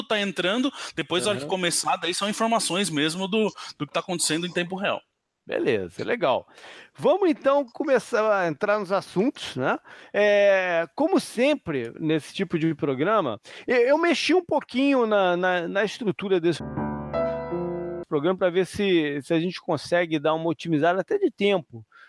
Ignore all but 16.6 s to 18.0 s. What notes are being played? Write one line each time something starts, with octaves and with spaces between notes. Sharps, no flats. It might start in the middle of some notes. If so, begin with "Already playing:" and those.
Already playing: D2 C3
D2
B3 E5
F3